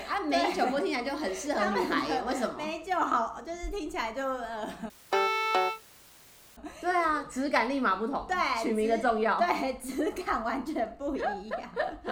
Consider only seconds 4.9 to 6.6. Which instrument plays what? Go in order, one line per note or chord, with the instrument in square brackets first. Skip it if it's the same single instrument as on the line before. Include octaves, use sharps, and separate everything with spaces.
[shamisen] G3 [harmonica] A4
[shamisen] F#3